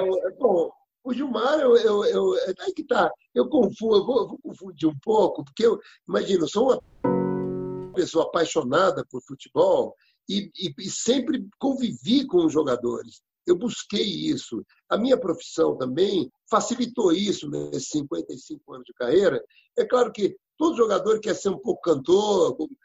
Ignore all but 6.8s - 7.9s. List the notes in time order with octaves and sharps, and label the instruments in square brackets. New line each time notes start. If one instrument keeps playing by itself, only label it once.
[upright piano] C#3 F#3 A#3 B4